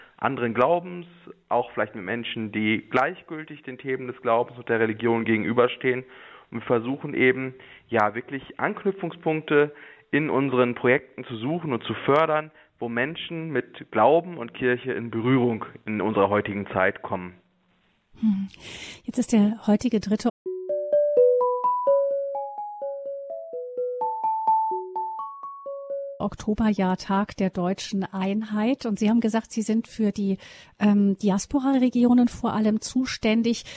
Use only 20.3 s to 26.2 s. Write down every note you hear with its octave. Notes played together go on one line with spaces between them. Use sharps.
F#4
D5
D5
B4
B5
B5
C#5
C#5
G#5
G#5
C#5
C#5
E5
B4
B4
A5
A5
A5
F#4
A5
C#6
C#6
C#5
C#5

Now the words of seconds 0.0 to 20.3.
anderen Glaubens, auch vielleicht mit Menschen, die gleichgültig den Themen des Glaubens und der Religion gegenüberstehen. Und wir versuchen eben ja wirklich Anknüpfungspunkte in unseren Projekten zu suchen und zu fördern, wo Menschen mit Glauben und Kirche in Berührung in unserer heutigen Zeit kommen. Hm. Jetzt ist der heutige 3.